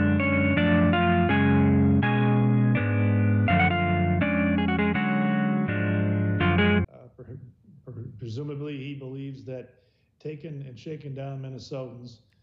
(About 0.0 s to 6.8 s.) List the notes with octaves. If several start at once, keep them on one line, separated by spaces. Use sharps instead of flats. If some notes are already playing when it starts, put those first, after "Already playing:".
Already playing: F#2 D3 G#3 D4
C#4 C#5
F#2 F3 A3 D4 D5
F4 F5
F#2 C#3 G#3 C#4 G#4 G#5
B2 G#3 C#4 G#4 G#5
G#2 G#3 B3 D4
F#2 D3 F3 A3 F5
F#5
F4 F5
F2 C#3 G#3 C#4 D4 D5
G#4
F#4
G#3 G#4
D3 F#3 G#3 C#4 F#4
G#2 F3 G#3 D4
F#2 D3 F3 F4
G#3 G#4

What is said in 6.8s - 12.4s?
Uh, presumably, he believes that taking and shaking down Minnesotans